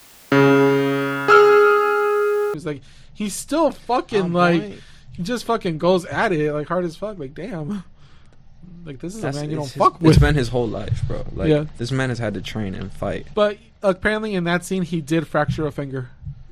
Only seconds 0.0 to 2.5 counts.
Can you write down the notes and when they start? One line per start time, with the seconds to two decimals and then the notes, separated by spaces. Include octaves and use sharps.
0.32 C#3
1.28 G#4 E6 F6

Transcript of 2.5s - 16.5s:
He's like he's still fucking like he just fucking goes at it like hard as fuck. Like damn, like this is That's- a man you don't it's his- fuck It's with. been his whole life, bro. Like Yeah. this man has had to train and fight. But apparently in that scene he did fracture a finger.